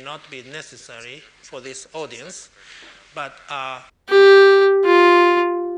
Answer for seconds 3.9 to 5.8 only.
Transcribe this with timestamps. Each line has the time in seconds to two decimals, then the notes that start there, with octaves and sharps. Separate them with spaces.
4.09 G4
4.85 F4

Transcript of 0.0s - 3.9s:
not be necessary for this audience, but uh,